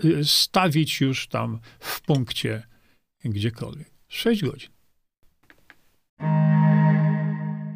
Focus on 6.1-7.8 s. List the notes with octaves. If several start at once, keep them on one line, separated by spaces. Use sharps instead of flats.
D#3 G#3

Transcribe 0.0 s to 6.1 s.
stawić już tam w punkcie gdziekolwiek. Sześć godzin.